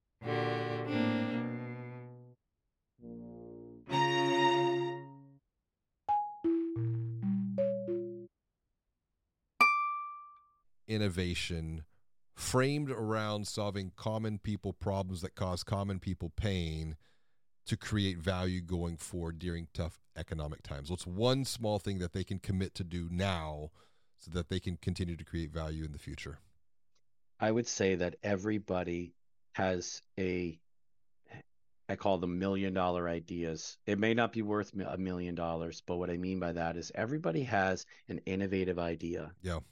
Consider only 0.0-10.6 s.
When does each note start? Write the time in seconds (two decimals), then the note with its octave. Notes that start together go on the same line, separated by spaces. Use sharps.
0.22 A#2 D3 F#4 G4
0.87 A2 A#3 C4 D4
1.33 B2
3.01 A#1 A#2
3.89 C#3 F4 A#5
6.09 G#5
6.44 E4
6.76 A#2
7.23 G3
7.58 C#5
7.88 F4
9.61 D6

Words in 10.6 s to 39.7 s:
innovation framed around solving common people problems that cause common people pain to create value going forward during tough economic times? What's one small thing that they can commit to do now so that they can continue to create value in the future? I would say that everybody has a I call them million dollar ideas. It may not be worth a million dollars, but what I mean by that is everybody has an innovative idea yeah.